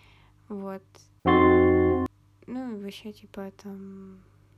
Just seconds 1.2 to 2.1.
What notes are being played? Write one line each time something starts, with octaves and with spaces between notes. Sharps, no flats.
F2 C4 D#4 F#4 C6 A6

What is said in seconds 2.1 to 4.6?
Ну и вообще, типа, там